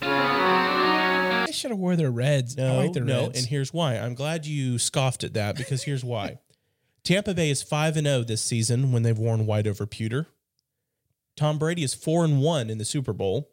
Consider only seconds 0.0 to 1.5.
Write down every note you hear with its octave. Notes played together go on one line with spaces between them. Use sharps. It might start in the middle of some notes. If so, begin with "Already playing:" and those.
C#3 F4
C4
B3
F#3
C4
F#3 D4
D#4
C#4
A#3